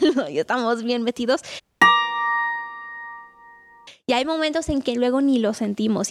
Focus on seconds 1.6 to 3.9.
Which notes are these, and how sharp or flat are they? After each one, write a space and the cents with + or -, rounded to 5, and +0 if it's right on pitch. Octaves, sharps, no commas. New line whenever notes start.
A#5 +5 D6 +0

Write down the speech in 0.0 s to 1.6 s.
y estamos bien metidos,